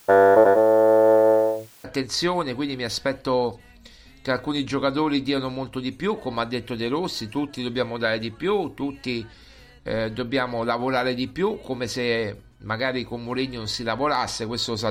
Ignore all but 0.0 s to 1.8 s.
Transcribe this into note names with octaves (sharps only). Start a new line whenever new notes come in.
G2
A2
G2
A2